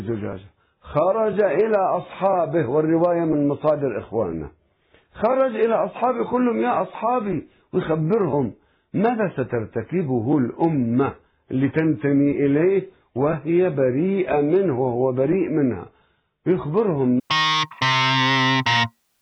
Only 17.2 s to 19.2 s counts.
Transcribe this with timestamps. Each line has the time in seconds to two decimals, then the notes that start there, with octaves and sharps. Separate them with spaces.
17.31 D#3
17.82 C3
18.66 A#2